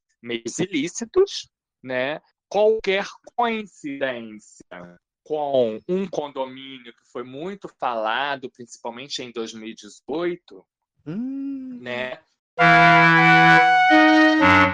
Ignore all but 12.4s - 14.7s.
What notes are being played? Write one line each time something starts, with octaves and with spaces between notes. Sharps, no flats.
E3 E4 F5
F#5
D#4 D#5
F#2 F#3 D4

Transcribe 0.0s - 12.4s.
meios ilícitos, né? Qualquer coincidência com um condomínio que foi muito falado, principalmente em 2018, né?